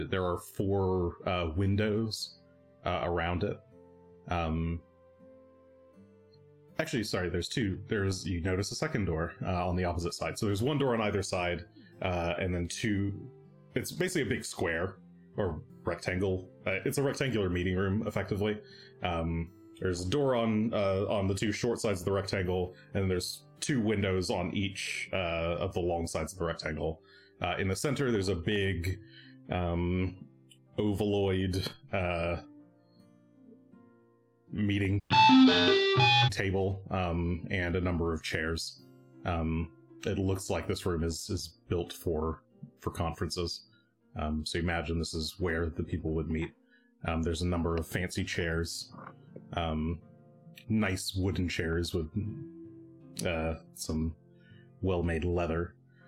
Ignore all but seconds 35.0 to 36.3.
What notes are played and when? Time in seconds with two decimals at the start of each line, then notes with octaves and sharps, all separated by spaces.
35.11 B1 A5
35.29 C4
35.48 A4 D#5
35.68 G4
35.97 B2 G#5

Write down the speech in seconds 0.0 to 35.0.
there are four uh, windows uh, around it. Um, actually, sorry. There's two. There's you notice a second door uh, on the opposite side. So there's one door on either side, uh, and then two. It's basically a big square or rectangle. Uh, it's a rectangular meeting room, effectively. Um, there's a door on uh, on the two short sides of the rectangle, and there's two windows on each uh, of the long sides of the rectangle. Uh, in the center, there's a big um, ovaloid meeting